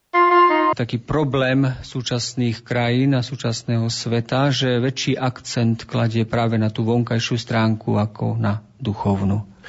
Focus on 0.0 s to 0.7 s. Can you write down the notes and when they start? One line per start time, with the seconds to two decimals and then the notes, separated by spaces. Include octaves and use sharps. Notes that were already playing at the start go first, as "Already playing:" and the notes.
0.14 F4
0.31 F4
0.49 D#4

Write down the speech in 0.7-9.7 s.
taký problém súčasných krajín a súčasného sveta, že väčší akcent kladie práve na tú vonkajšiu stránku ako na duchovnú.